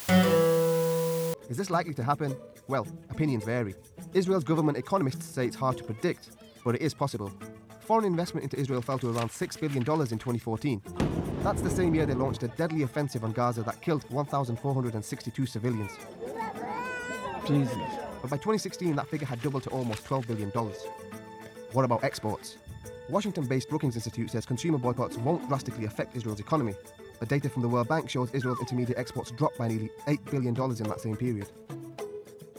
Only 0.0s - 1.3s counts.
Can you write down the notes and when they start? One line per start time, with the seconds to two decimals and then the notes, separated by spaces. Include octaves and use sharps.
0.09 F#3
0.23 E3